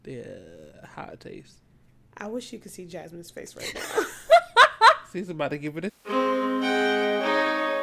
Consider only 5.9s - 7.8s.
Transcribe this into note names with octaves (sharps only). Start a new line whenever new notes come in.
G#3 C4
G#3 F#5 G5
D#4 C#5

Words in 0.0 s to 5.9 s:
the how it tastes. I wish you could see Jasmine's face right now. She's about to give it a